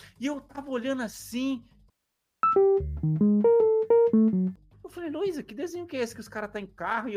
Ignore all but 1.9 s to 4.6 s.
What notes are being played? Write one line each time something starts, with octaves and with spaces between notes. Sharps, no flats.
E6
G4
D2
D#3
G#3
A#4
A4
A#4
A3
F#3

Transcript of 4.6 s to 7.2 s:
Eu falei, Heloísa, que desenho que é esse que os caras tá em carro e